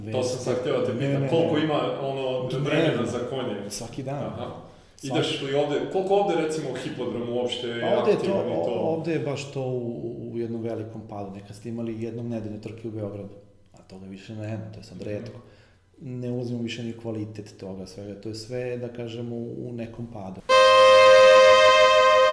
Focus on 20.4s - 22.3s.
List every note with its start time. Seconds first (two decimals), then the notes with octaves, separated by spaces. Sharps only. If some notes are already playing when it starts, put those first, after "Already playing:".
20.50 C5 D#5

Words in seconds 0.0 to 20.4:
vesti. To sam sad htio da te pitam, koliko ima ono vremena za konje? Svaki dan. Aha. Ideš li ovde, koliko ovde recimo hipodrom uopšte je pa ovde je to, to? Ovde je baš to u, u jednom velikom padu. Nekad ste imali jednom nedeljne trke u Beogradu, a toga više nema, to je sad redko. Ne ulazimo više ni kvalitet toga svega, to je sve, da kažemo, u nekom padu.